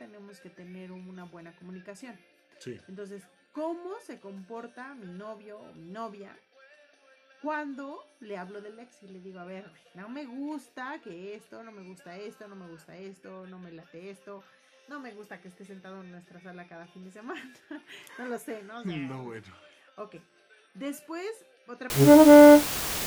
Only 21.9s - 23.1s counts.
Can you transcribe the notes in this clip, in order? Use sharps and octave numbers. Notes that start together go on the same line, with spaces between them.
C#3
D4
D#4
D4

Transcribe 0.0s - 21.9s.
tenemos que tener una buena comunicación. Sí. Entonces, ¿cómo se comporta mi novio o mi novia cuando le hablo del ex y le digo, a ver, no me gusta que esto, no me gusta esto, no me gusta esto, no me late esto, no me gusta que esté sentado en nuestra sala cada fin de semana? no lo sé, ¿no? O sea, No, bueno. Ok. Después, otra